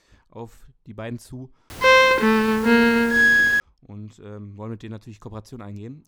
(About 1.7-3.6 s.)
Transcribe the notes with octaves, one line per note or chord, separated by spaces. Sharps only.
C5
A3
A#3
G#6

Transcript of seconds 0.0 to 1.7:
auf die beiden zu